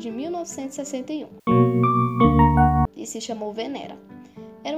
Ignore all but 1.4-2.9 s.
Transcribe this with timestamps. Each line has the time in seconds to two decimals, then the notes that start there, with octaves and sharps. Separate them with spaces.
1.47 B2 F#3 A#3 C#6
1.83 D6
2.20 D2 D3 A#3 C#6
2.39 A#5
2.57 F#5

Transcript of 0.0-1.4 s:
de 1961